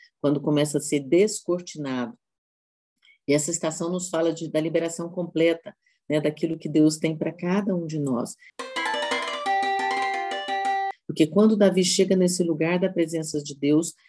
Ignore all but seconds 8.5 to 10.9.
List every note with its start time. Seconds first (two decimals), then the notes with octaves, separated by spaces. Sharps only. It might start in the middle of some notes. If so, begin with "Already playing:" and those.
8.59 C5
8.76 E4 C6
8.85 A5
8.94 D5
9.02 A#5
9.11 E4 C6
9.22 C6
9.27 D5
9.33 D6
9.46 G4
9.63 G4
9.79 G4 A5
9.91 C6
9.97 G4
10.02 C6
10.14 F4
10.31 D5
10.48 G4
10.65 G4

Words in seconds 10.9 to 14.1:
Porque quando Davi chega nesse lugar da presença de Deus,